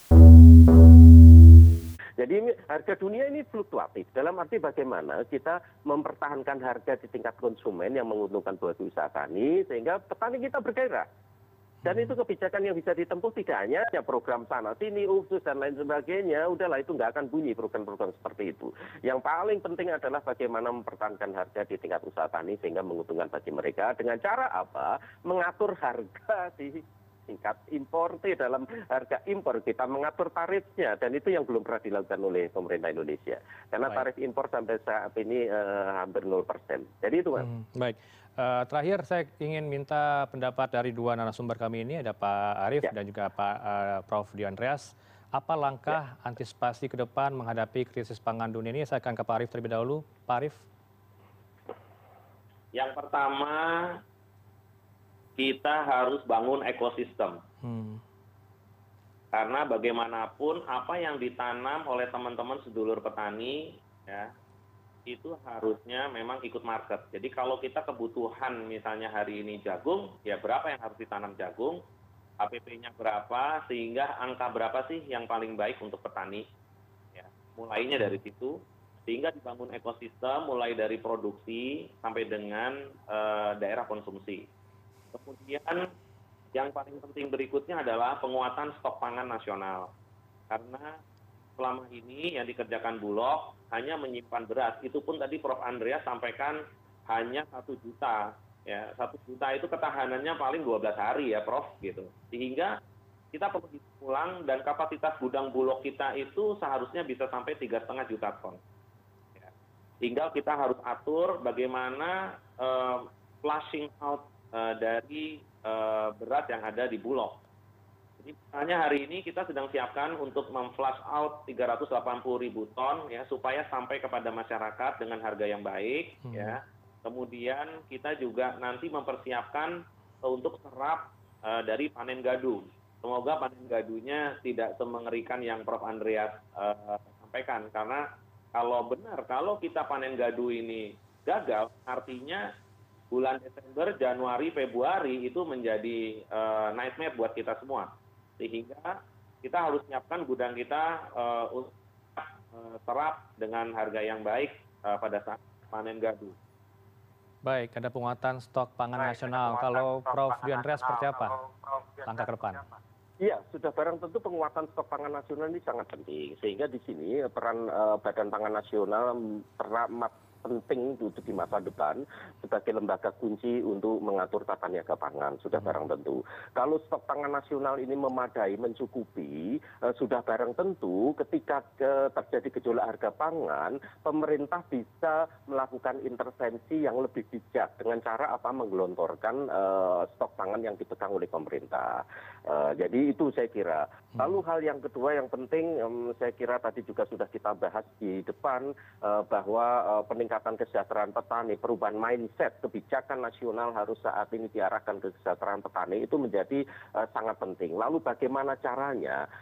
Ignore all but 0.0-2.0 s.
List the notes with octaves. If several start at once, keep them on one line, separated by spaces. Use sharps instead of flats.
E2
E2